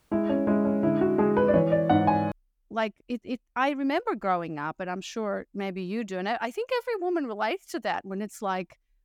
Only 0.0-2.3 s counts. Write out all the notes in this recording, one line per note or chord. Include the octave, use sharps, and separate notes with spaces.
G#3 E4
C#4
G#3 E4
C#4
D3 E4
F#4
G#3 G#4
B4
D5
E3 C#5
D5
G#2 F#5
G#5